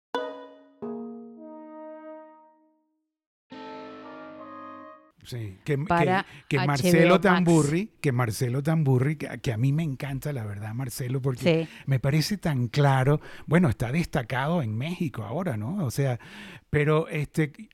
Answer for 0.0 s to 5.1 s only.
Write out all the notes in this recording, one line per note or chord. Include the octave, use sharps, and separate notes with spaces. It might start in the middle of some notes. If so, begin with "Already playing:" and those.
C#4 B4 D#5
A#3 G#4
D#4
C4 D#4 A4
C#4 A#4 D5
C#5 D#5 C6